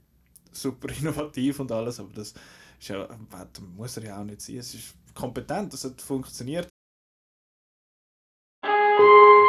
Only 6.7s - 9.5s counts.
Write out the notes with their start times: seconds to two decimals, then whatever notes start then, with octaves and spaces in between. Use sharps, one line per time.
8.64 G#4
8.99 G#4 C6